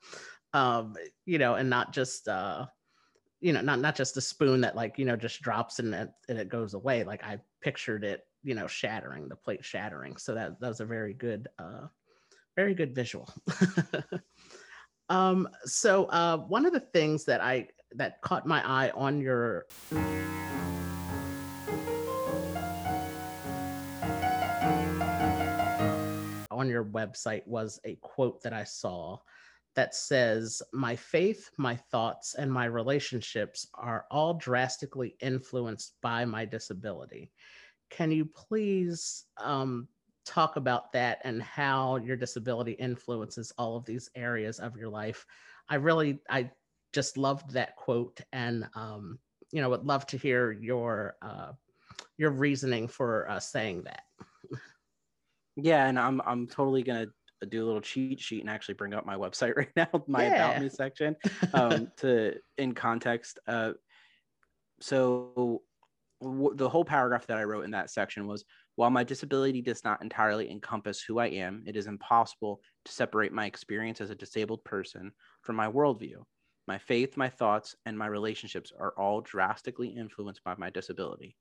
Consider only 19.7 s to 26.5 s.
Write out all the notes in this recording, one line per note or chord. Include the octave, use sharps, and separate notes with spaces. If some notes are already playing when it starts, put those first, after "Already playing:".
F#2 D#3
F2 C#3
F#2 C#3
F#2 D#3 G#4
A#4
C5
F2 D#3 C#5
F5
F#2 D#3 F#5
F#2 C#3
F#2 D#3 F5
F#5
F5
F2 D#3 F#5
F5
F#2 D#3 F#5
F5
F5
G#2 D#3 D#5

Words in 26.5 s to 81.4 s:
on your website was a quote that I saw that says my faith my thoughts and my relationships are all drastically influenced by my disability. Can you please um, talk about that and how your disability influences all of these areas of your life? I really i just loved that quote and um, you know would love to hear your uh, your reasoning for uh, saying that yeah, and I'm I'm totally gonna do a little cheat sheet and actually bring up my website right now, my yeah. about me section, um, to in context. Uh, so w- the whole paragraph that I wrote in that section was while my disability does not entirely encompass who I am, it is impossible to separate my experience as a disabled person from my worldview. My faith, my thoughts, and my relationships are all drastically influenced by my disability.